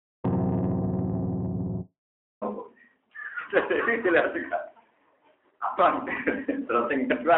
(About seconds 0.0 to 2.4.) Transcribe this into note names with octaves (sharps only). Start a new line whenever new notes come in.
D#1 A1 F#2 C3